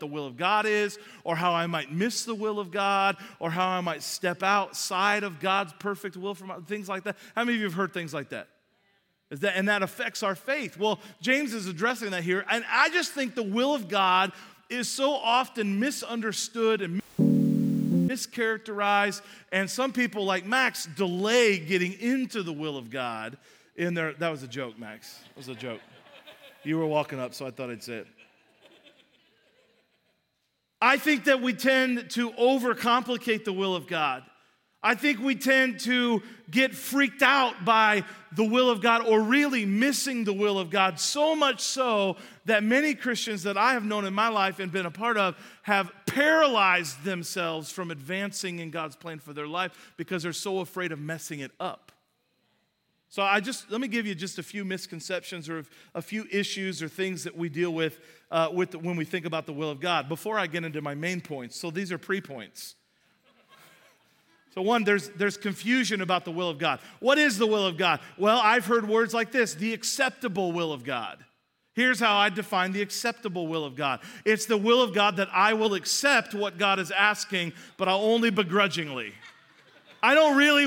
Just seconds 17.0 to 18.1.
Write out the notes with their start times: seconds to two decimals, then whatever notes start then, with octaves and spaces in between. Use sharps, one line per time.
17.19 D#3 G3 A#3 C#4
17.92 F3 C4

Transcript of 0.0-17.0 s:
the will of God is, or how I might miss the will of God, or how I might step outside of God's perfect will for my, things like that. How many of you have heard things like that? Is that? And that affects our faith. Well, James is addressing that here, and I just think the will of God is so often misunderstood and